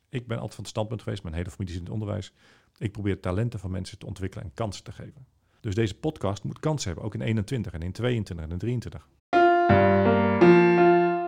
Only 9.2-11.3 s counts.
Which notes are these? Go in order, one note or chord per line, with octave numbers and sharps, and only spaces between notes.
F4
G2
A#3
F3
F4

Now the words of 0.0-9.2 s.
Ik ben altijd van het standpunt geweest, mijn hele familie in het onderwijs. Ik probeer talenten van mensen te ontwikkelen en kansen te geven. Dus deze podcast moet kansen hebben, ook in 21 en in 22 en in 23.